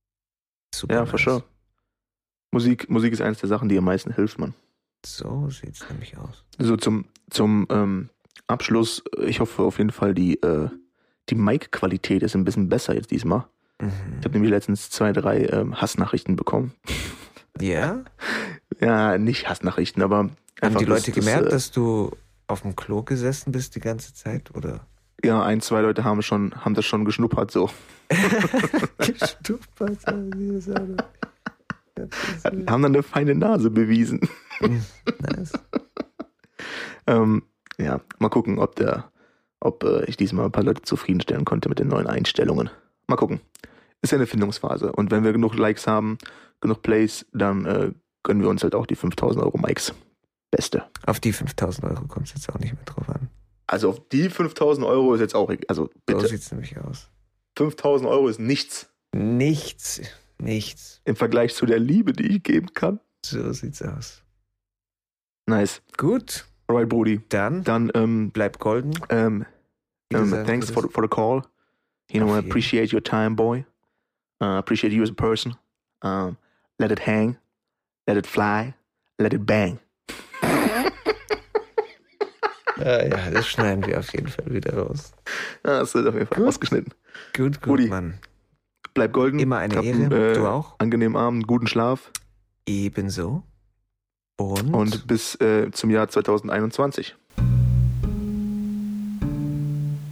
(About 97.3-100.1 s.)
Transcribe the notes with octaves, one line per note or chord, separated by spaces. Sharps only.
B1
G#3
D3